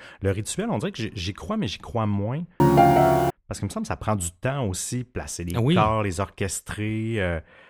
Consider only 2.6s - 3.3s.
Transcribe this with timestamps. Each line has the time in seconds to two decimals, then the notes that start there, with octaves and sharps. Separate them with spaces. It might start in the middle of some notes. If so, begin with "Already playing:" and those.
Already playing: D2 C#3 F3 A#5
2.77 F5 G5
2.96 E5 F#5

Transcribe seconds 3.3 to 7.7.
Parce qu'il me semble que ça prend du temps aussi, placer les corps, les orchestrer. Euh,